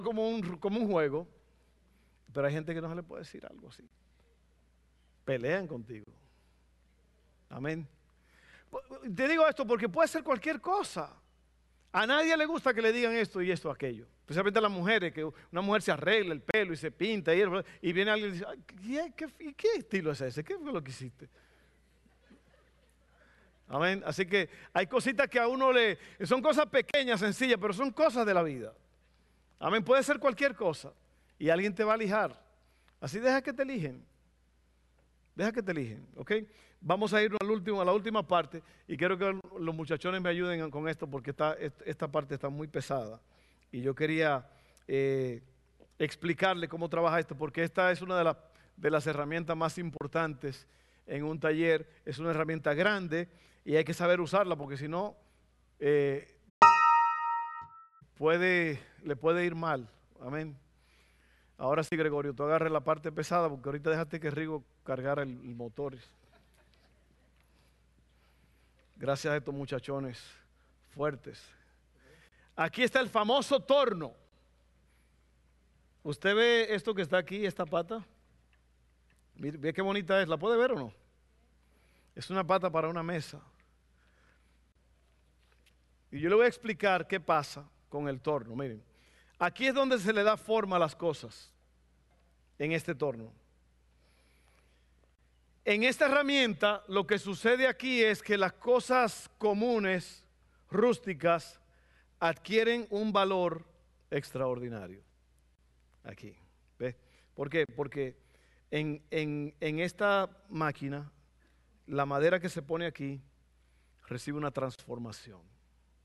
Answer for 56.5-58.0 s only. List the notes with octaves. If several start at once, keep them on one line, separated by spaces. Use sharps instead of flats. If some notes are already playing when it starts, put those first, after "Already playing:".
A#5 D#6 E6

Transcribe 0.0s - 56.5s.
como un, como un juego, pero hay gente que no se le puede decir algo así pelean contigo. Amén. Te digo esto porque puede ser cualquier cosa. A nadie le gusta que le digan esto y esto, aquello. Especialmente a las mujeres, que una mujer se arregla el pelo y se pinta y, viene alguien y dice, ¿qué, qué, qué estilo es ese? ¿Qué fue lo que hiciste? Amén. Así que hay cositas que a uno le... Son cosas pequeñas, sencillas, pero son cosas de la vida. Amén. Puede ser cualquier cosa. Y alguien te va a lijar. Así deja que te eligen. Deja que te eligen, ¿ok? Vamos a ir a la última parte y quiero que los muchachones me ayuden con esto porque esta, parte está muy pesada. Y yo quería eh, explicarle cómo trabaja esto porque esta es una de, las herramientas más importantes en un taller. Es una herramienta grande y hay que saber usarla porque si no, eh,